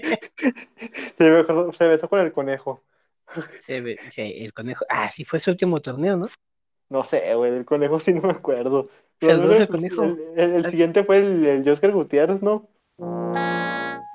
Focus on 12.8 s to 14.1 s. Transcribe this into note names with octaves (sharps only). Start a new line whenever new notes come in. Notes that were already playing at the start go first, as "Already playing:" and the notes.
A#1 A#2 F3 G#3
C#4 G#5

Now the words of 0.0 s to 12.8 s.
Se besó, se besó con el conejo. se- el conejo. Ah, sí, fue su último torneo, ¿no? No sé, güey, del conejo sí no me acuerdo. El, el conejo. el- el- el siguiente fue el, Oscar Gutiérrez, ¿no?